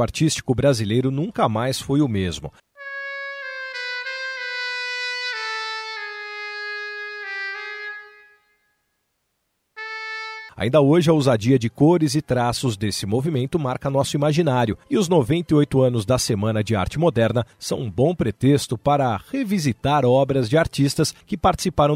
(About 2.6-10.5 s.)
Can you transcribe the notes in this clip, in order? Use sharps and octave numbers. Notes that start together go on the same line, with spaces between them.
C#5
C5
B4
C5
B4
A4
G#4
G4
G#4
A4